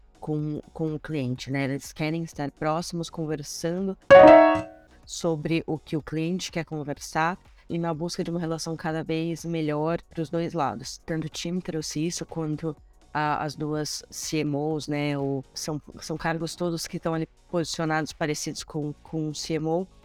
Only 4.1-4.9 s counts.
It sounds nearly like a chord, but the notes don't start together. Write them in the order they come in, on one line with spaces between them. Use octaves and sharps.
C#5 F#5 D#5 D#4 E5